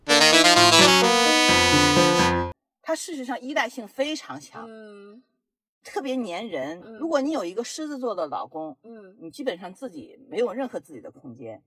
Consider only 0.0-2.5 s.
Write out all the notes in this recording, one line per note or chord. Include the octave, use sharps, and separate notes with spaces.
D3 A#3 D4
D#3 D#4
E3 D#4 E4
F3 F4
A2 F3 F4
E3 E4
F#3 D4
C#4
A#3 B3
D#4
F2
D3
F3
F2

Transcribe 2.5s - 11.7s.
他事实上依赖性非常强，嗯特别粘人。嗯如果你有一个狮子座的老公，嗯你基本上自己没有任何自己的空间。